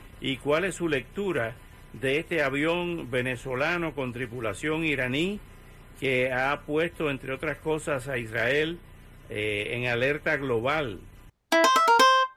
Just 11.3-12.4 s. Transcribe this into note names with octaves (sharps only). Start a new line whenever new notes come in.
E4
C5
E5
A#4
C5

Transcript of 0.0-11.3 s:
¿Y cuál es su lectura de este avión venezolano con tripulación iraní que ha puesto, entre otras cosas, a Israel eh, en alerta global